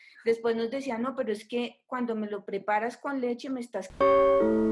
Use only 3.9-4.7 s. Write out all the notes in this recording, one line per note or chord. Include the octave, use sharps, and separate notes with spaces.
C#4 G4 C#5 C#6
A3 E4 A4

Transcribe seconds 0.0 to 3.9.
Después nos decían, no, pero es que cuando me lo preparas con leche me estás